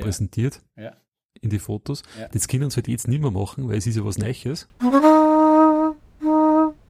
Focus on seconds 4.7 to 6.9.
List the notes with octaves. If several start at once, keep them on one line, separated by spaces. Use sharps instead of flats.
B3
C#4
D#4
D#4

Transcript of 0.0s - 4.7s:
präsentiert Ja. in die Fotos. Ja. Das können sie halt jetzt nicht mehr machen, weil es ist ja was Neues.